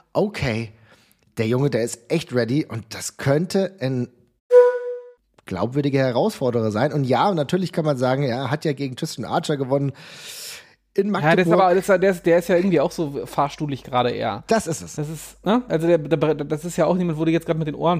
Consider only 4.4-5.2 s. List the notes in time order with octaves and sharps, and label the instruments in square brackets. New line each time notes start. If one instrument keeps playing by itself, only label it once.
[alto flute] B4